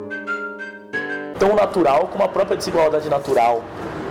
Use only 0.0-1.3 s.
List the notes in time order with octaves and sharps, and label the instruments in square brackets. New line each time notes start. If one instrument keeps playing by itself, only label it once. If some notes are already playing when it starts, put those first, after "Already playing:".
Already playing: [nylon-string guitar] G#2 G3 D4 G#4
[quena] G6
F6
G6
[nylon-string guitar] D3 G3 B3 [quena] G#6
[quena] G6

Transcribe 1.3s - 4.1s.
tão natural como a própria desigualdade natural.